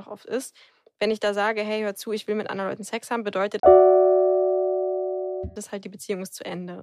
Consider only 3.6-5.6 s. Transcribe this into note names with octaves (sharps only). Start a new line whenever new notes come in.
F#4 D5 E5 F#5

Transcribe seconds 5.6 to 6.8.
das halt, die Beziehung ist zu Ende.